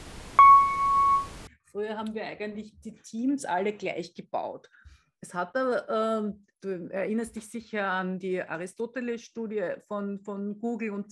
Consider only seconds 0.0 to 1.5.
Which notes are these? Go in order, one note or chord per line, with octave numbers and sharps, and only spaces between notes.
C#6